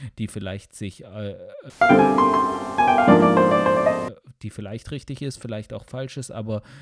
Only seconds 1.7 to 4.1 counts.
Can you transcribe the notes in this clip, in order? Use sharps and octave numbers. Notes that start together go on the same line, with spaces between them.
F5
D3 G3 C4 G5
G#5
C6
C6
G#5
G5
F5
G#2 F3 A#3 D4 D5
D5
C5
D5
C5
D5
D#5